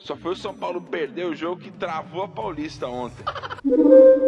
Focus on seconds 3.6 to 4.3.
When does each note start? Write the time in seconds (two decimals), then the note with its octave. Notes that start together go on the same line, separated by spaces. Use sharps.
3.64 C#4
3.71 B4
3.77 D#4
3.83 D4
3.89 C5